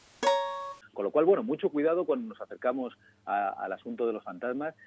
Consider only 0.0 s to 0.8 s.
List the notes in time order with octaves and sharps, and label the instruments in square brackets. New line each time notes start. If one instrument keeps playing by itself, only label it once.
[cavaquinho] C#5 A#5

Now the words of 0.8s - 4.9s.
Con lo cual, bueno, mucho cuidado cuando nos acercamos al asunto de los fantasmas.